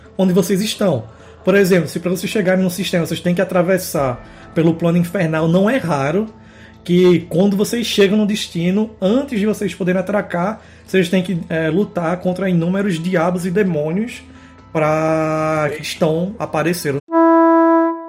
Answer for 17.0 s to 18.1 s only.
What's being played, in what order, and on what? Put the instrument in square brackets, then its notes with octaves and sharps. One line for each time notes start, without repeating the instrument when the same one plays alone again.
[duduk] E4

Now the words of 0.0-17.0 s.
onde vocês estão. Por exemplo, se para vocês chegarem num sistema vocês têm que atravessar pelo plano infernal, não é raro que quando vocês chegam no destino, antes de vocês poderem atracar, vocês têm que é, lutar contra inúmeros diabos e demônios para que estão aparecendo